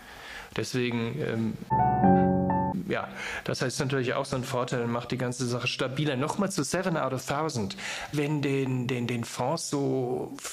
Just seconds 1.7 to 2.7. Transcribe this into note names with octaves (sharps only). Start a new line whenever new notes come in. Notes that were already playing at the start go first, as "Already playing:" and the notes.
Already playing: C#2 B2 F#3 A5
F#5
F#2 C#3 F#3 G5
A5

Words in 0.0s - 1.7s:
Deswegen, ähm,